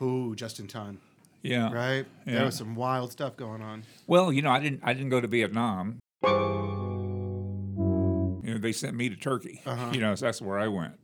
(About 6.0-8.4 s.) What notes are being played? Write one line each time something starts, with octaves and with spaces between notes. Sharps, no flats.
G2 E3 G#4 C5 C#6 D6
B2
F#2 E4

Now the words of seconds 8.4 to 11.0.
You know, they sent me to Turkey. You know, so that's where I went.